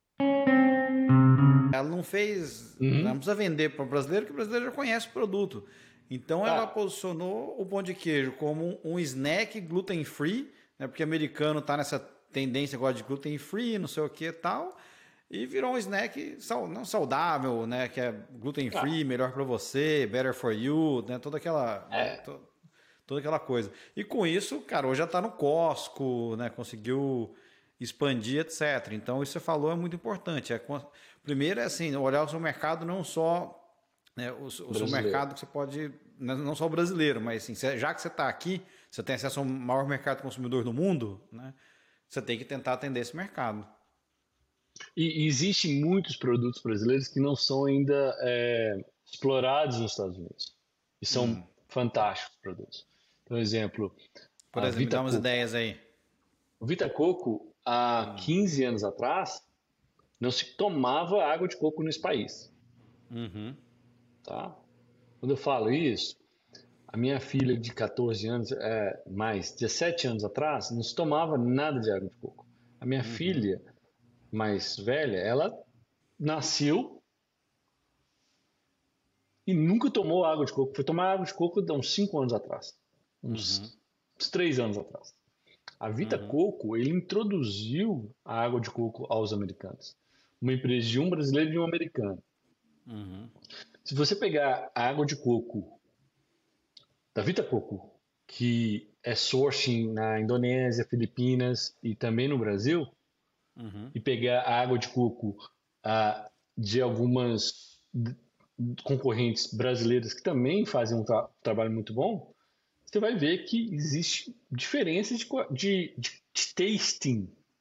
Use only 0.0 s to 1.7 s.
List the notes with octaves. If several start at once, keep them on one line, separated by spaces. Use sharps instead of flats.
C#4
C4
C3
C#3